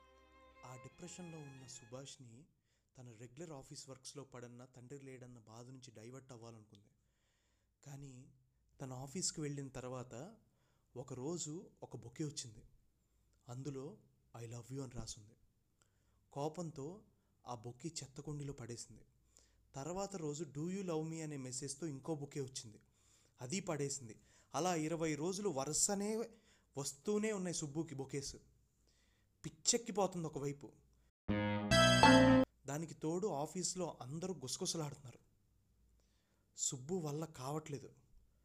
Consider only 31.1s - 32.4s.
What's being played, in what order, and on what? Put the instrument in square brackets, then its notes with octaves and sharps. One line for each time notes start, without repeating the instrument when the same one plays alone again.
[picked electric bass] G#2
[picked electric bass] B1 [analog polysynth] E5 G6 G#6
[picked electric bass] A#1 [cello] C4 [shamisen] C#4 A5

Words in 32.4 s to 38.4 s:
దానికి తోడు ఆఫీస్లో అందరూ గుసగుసలాడుతున్నారు. సుబ్బు వల్ల కావట్లేదు.